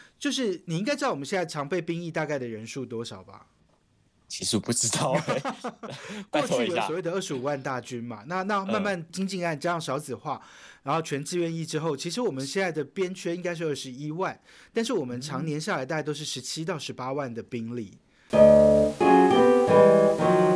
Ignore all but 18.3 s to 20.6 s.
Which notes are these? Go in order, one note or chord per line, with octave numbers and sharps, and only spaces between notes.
D2 D#5
F#3 C#4 F4 F#4 G#4
B3 C4 G4
E3 G3 G#3 B4
D#3 F3 F#3 C5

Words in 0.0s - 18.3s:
就是你应该知道我们现在常备兵役大概的人数多少吧？其实不知道，过去有所谓的二十五万大军嘛，那那慢慢精进案加上少子化，然后全自愿役之后，其实我们现在的编缺应该是二十一万，但是我们常年下来大概都是十七到十八万的兵力，